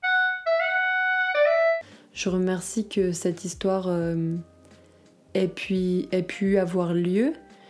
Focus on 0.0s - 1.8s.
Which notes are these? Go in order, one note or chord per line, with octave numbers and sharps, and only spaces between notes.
F#5
E5
F#5
D5
E5